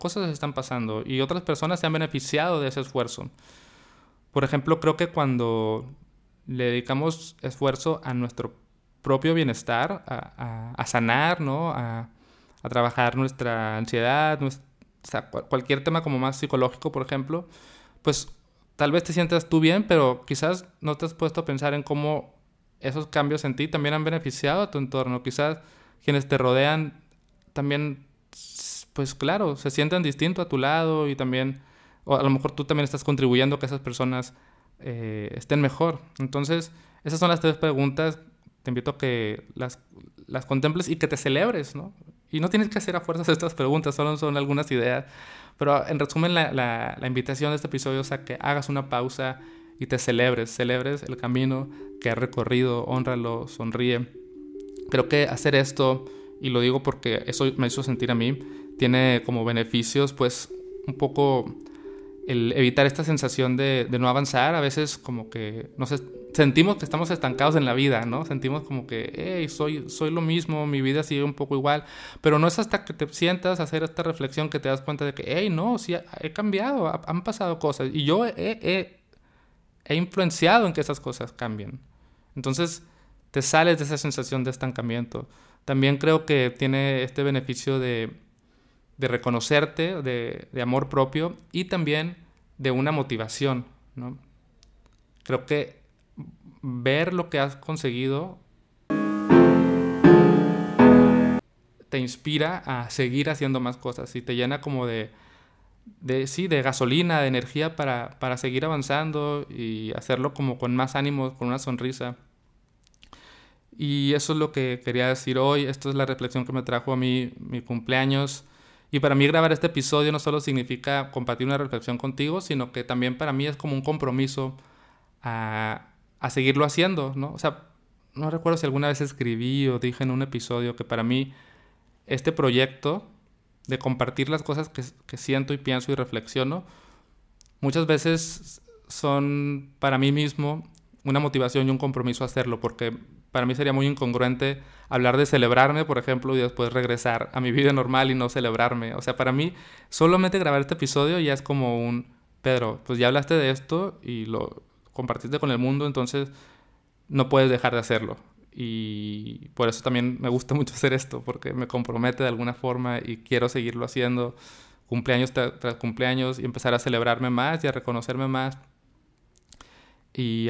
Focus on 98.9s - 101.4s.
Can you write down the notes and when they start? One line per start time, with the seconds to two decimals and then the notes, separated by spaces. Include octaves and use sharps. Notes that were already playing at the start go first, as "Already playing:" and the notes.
Already playing: D#3 G#3 C#4
99.29 F2 C3 F3 A3 C4
100.04 D3 F3 G#3
100.79 E2 B2 G#3 B3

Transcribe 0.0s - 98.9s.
cosas están pasando y otras personas se han beneficiado de ese esfuerzo. Por ejemplo, creo que cuando le dedicamos esfuerzo a nuestro propio bienestar, a, sanar, ¿no? A, a, trabajar nuestra ansiedad, nuestra cualquier tema como más psicológico, por ejemplo, pues tal vez te sientas tú bien, pero quizás no te has puesto a pensar en cómo esos cambios en ti también han beneficiado a tu entorno. Quizás quienes te rodean también, pues claro, se sienten distinto a tu lado y también, o a lo mejor tú también estás contribuyendo a que esas personas eh, estén mejor. Entonces, esas son las tres preguntas. Te invito a que las, las contemples y que te celebres, ¿no? Y no tienes que hacer a fuerzas estas preguntas, solo son algunas ideas. Pero en resumen, la, la, la invitación de este episodio es a que hagas una pausa y te celebres, celebres el camino que has recorrido, honralo, sonríe. Creo que hacer esto, y lo digo porque eso me hizo sentir a mí, tiene como beneficios, pues, un poco el evitar esta sensación de, de no avanzar. A veces como que, no sé, sentimos que estamos estancados en la vida, ¿no? Sentimos como que, hey, soy, soy lo mismo, mi vida sigue un poco igual, pero no es hasta que te sientas a hacer esta reflexión que te das cuenta de que, hey, no, sí, he cambiado, han pasado cosas y yo he, he, influenciado en que esas cosas cambien. Entonces, te sales de esa sensación de estancamiento. También creo que tiene este beneficio de, de reconocerte, de, de amor propio y también de una motivación, ¿no? Creo que ver lo que has conseguido